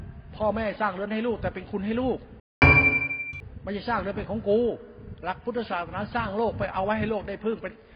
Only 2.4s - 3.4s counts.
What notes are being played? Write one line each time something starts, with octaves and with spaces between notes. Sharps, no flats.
D7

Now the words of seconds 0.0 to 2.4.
พ่อแม่สร้างเรือนให้ลูกแต่เป็นคุณให้ลูก